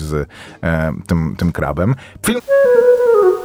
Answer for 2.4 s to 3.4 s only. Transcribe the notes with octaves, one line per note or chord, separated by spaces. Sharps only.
C#5
B4
A#4
B4
B4
A#4
G#4
F#4